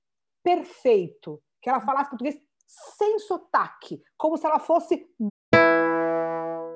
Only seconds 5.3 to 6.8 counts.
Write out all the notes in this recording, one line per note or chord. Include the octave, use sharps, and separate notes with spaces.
E3 E4 B4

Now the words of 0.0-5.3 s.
perfeito, que ela falasse português sem sotaque, como se ela fosse,